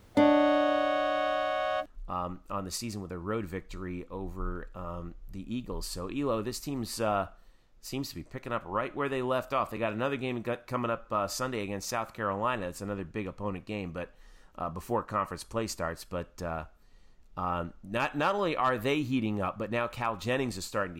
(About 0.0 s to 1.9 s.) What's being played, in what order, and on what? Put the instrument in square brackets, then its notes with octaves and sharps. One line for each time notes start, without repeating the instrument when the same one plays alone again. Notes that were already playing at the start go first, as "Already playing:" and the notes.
[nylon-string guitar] D4 [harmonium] C#5 D#5 F#5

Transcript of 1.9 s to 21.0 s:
um, on the season with a road victory over um, the Eagles. So Elo, this team's uh, seems to be picking up right where they left off. They got another game coming up uh, Sunday against South Carolina. It's another big opponent game, but uh, before conference play starts. But uh, um, not not only are they heating up, but now Cal Jennings is starting to